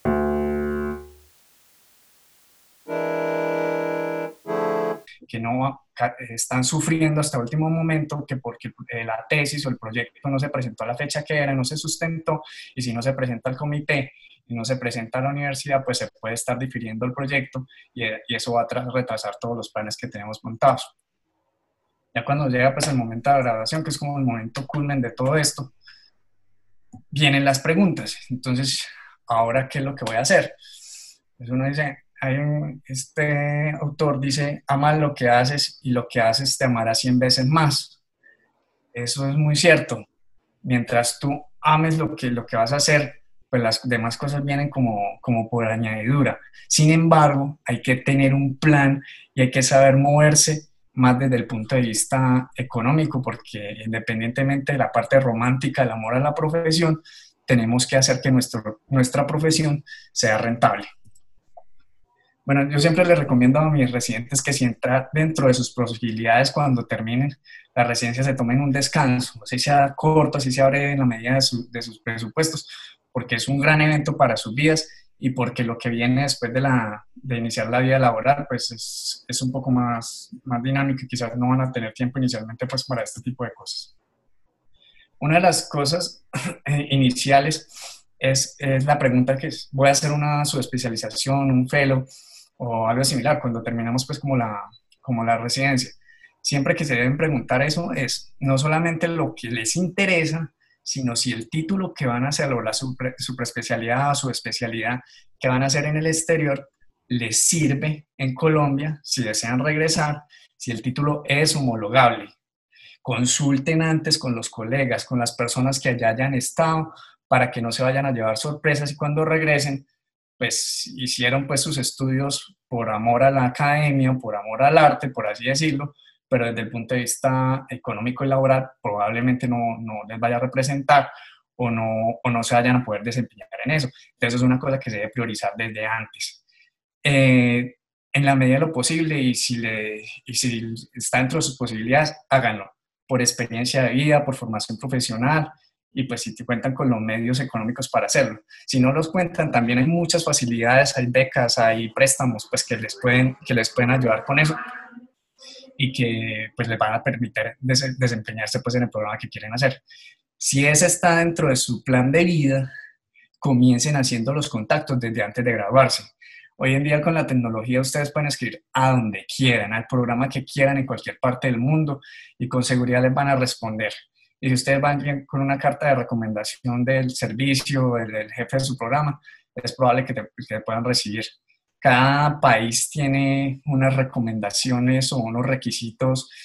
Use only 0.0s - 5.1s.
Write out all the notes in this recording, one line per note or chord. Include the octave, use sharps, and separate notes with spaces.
D2
E3 G#3 D4 E4 A#4
D3 F3 A3 E4 G#4